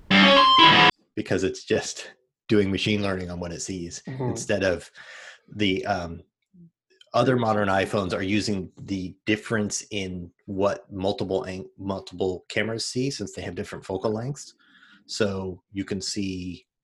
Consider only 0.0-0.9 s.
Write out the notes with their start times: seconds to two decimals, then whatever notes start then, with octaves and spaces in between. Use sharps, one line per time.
0.11 G2
0.22 C#4 C#5
0.37 C6
0.59 D#3 E4
0.72 G#2 E3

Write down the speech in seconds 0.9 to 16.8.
because it's just doing machine learning on what it sees Mhm. instead of the um, other modern iPhones are using the difference in what multiple ang- multiple cameras see since they have different focal lengths, so you can see